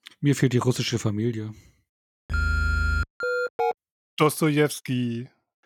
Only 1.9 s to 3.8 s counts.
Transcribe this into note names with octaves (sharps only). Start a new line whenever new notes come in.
G#1 D#2 F6
B4 F6
A#4 F#5 G#5